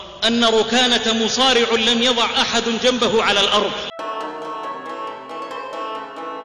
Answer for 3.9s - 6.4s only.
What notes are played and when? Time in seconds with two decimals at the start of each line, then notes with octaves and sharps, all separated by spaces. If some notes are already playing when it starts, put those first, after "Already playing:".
Already playing: E5
3.99 F#3 A3
4.21 D#3
4.42 F#3 A3
4.63 C3 C#5
4.86 E3 A3
5.07 C3
5.29 E3 A3
5.42 C#5
5.51 C#3 C5
5.73 E3 A3
5.95 C#3
6.16 E3 A3